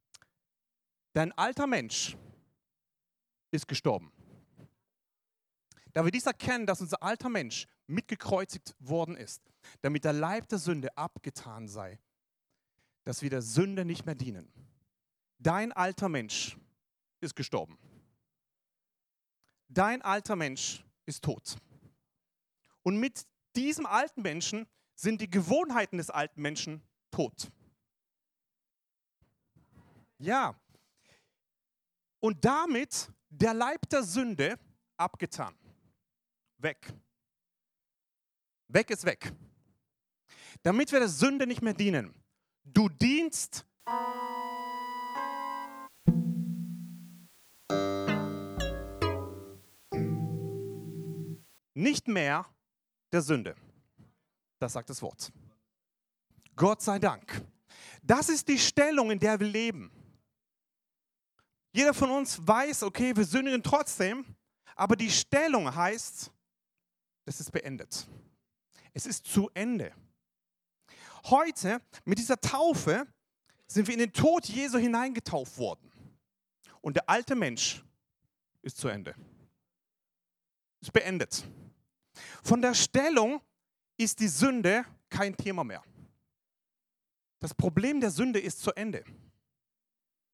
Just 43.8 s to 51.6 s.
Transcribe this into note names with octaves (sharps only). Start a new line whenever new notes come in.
A#3 B3 B5
C#4 C5
E3 F3 A#3
G2
D#3 G#3 D4
A1 C#5
F#2 E4 G#4
A2 D#3 E3 G4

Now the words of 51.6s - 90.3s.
nicht mehr der Sünde. Das sagt das Wort. Gott sei Dank. Das ist die Stellung, in der wir leben. Jeder von uns weiß, okay, wir sündigen trotzdem, aber die Stellung heißt, es ist beendet. Es ist zu Ende. Heute, mit dieser Taufe, sind wir in den Tod Jesu hineingetauft worden. Und der alte Mensch ist zu Ende. Ist beendet. Von der Stellung ist die Sünde kein Thema mehr. Das Problem der Sünde ist zu Ende.